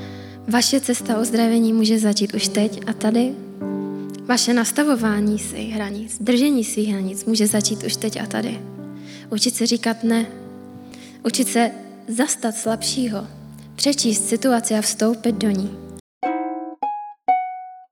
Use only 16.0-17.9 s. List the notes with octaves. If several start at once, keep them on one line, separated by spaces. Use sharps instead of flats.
D#4 E4 C5 F#5
G#5
F#5